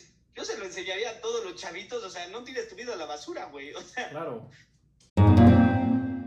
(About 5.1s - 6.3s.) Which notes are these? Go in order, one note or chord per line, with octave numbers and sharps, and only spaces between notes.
G#2
B2
A#2
C4